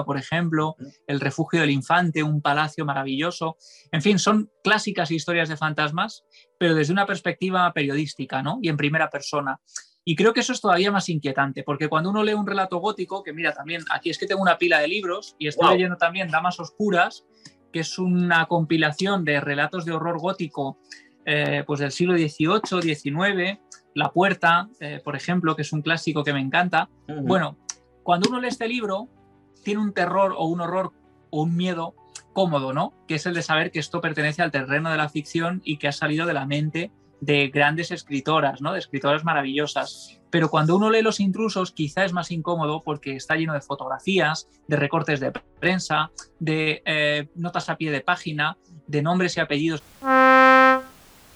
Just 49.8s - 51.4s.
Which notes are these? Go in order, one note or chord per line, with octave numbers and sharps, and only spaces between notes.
C4